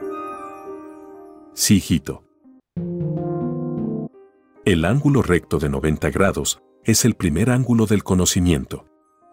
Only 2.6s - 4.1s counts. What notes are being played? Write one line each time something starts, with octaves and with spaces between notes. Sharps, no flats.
F3
D#3
F4
B3
A3